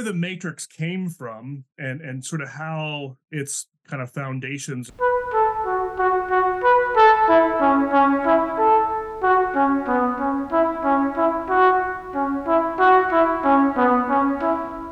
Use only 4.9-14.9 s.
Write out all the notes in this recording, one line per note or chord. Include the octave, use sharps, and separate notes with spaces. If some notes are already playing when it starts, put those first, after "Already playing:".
B4
A4
F#4
F#4
F#4
B4
A4
E4
C#4
C#4
E4
A4
F#4
C#4
B3
C#4
E4
C#4
E4
F#4
C#4
E4
F#4
E4
C#4
B3
C#4
E4